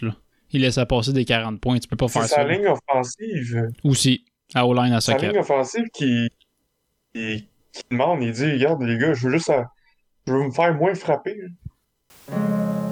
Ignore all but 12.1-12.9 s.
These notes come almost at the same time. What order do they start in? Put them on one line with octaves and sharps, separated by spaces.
C#3 F2 G#3